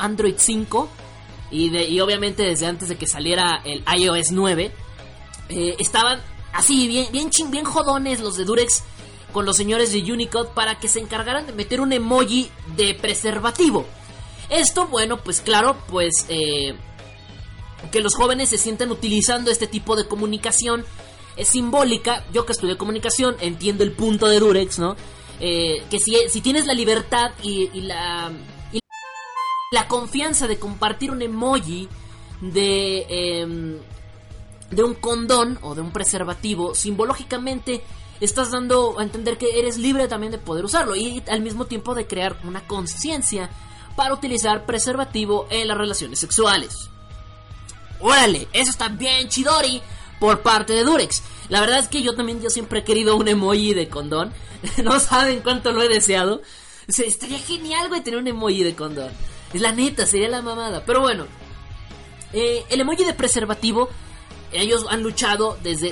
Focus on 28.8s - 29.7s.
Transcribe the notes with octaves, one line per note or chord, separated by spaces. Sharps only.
A5
C5
A5
B4
C6